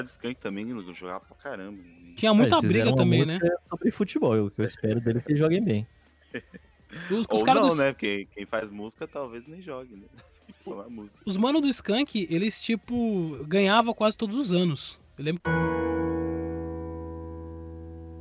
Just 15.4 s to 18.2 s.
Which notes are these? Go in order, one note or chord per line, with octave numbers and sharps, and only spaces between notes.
E2 A#3 C#4 C#6 F#6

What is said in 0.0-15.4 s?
de Skank também jogavam pra caramba. Tinha muita briga também, né? Sobre futebol. O que eu espero deles é que eles joguem bem. Os, os Ou caras não, dos- né? Porque quem faz música talvez nem jogue, né? Os manos do Skank, eles, tipo, ganhavam quase todos os anos. Eu lembro